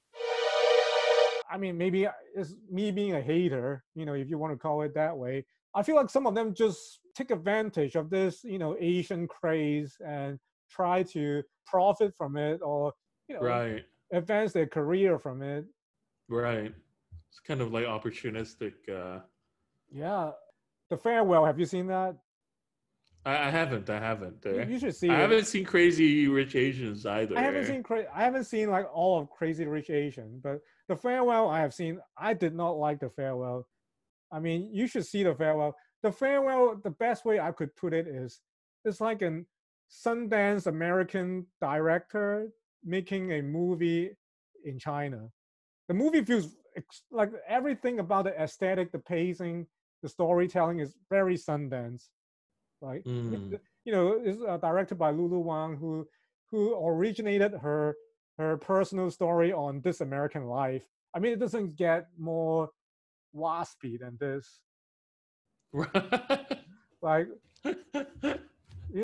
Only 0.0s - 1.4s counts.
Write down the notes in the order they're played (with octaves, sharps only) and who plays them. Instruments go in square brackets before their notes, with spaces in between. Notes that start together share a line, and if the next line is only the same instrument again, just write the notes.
[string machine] A#4 B4 D5 D#5 F#5 G5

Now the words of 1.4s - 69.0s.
I mean maybe it's me being a hater, you know, if you want to call it that way. I feel like some of them just take advantage of this, you know, Asian craze and try to profit from it or you know right advance their career from it. Right. It's kind of like opportunistic. Uh, Yeah. The farewell, have you seen that? I, I haven't. I haven't. You- Uh, You should see I it. haven't seen Crazy Rich Asians either. I haven't seen cra- I haven't seen like all of Crazy Rich Asian, but the farewell I have seen. I did not like the farewell. I mean, you should see the farewell. The farewell, the best way I could put it is, it's like an Sundance American director making a movie in China. The movie feels ex- like everything about the aesthetic, the pacing, the storytelling is very Sundance. Like Mm. you know, is uh, directed by Lulu Wang, who who originated her her personal story on This American Life. I mean, it doesn't get more waspy than this. Like, you